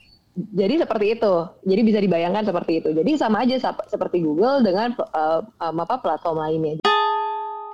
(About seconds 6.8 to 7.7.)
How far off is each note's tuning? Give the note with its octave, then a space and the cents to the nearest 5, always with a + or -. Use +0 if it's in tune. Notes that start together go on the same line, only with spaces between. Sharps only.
G#4 +0 A5 +0